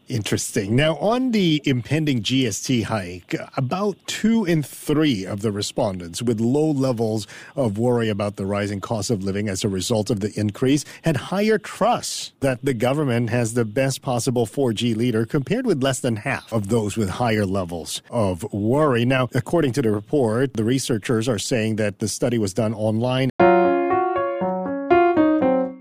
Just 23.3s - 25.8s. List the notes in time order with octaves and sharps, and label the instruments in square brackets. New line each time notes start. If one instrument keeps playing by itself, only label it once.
[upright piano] F#3 [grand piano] F4
[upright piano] C#4
F#4
C#5
F#3
C#4
[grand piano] F4 [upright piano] F#4
[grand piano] D#4 [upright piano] C#5
[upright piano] F#3 [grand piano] C4